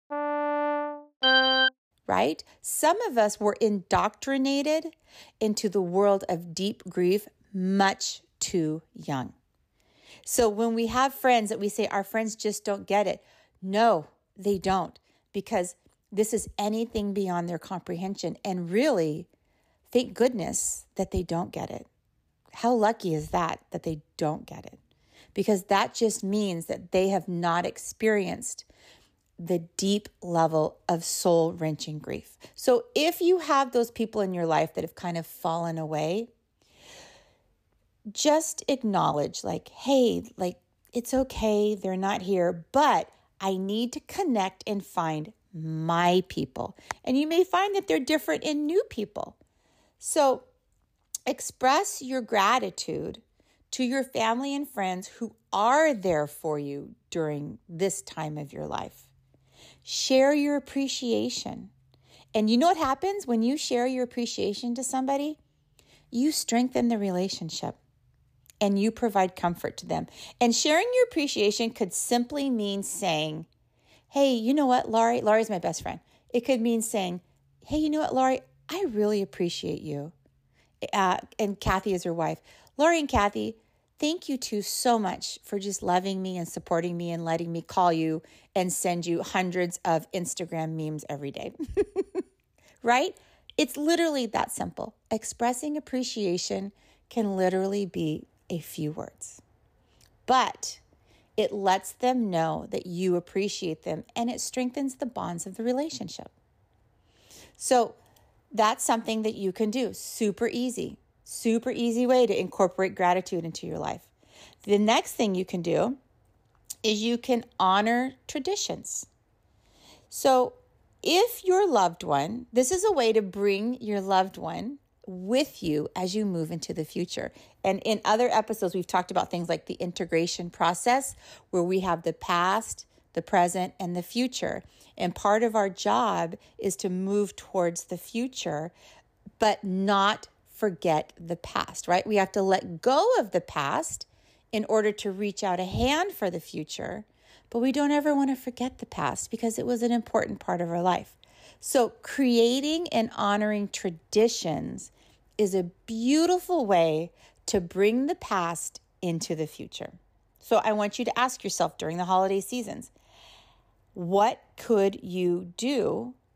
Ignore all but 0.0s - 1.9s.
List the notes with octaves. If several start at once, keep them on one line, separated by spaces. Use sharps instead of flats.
D4
C4 G6